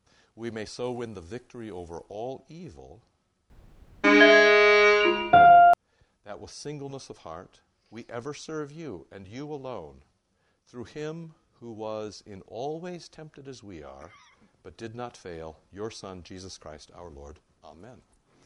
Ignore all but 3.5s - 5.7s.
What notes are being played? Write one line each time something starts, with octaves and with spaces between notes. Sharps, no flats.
G#3 D4
E5 G#6 G7
F4 D7 F7
F5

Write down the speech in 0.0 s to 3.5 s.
we may so win the victory over all evil,